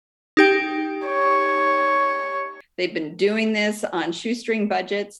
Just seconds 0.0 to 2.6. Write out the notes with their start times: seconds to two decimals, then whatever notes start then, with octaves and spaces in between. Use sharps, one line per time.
0.37 D#4 G4 G5
1.07 C#5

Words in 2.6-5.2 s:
They've been doing this on shoestring budgets.